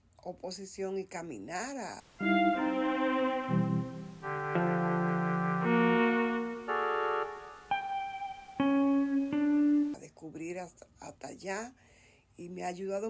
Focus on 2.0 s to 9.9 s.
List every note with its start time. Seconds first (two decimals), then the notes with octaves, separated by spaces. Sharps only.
2.21 G3 D#4 E4 F5
2.58 C4 D#4 A#5 A6
3.48 B2 E3 G3
4.22 D3 G4
4.55 F3
5.63 A#3 F#4
6.68 F#4 G#4 A4 D5 F6
7.71 G5
8.60 C#4
9.33 D4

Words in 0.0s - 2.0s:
oposición y caminara